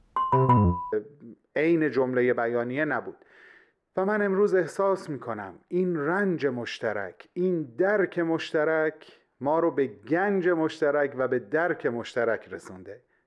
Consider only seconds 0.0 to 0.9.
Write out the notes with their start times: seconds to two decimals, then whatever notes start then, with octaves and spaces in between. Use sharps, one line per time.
0.16 C6
0.32 C3 B5
0.48 B2 B5
0.57 G#2
0.64 F2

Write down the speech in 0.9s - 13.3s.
عین جمله بیانیه نبود. و من امروز احساس می‌کنم این رنج مشترک این درک مشترک ما رو به گنج مشترک و به درک مشترک رسونده.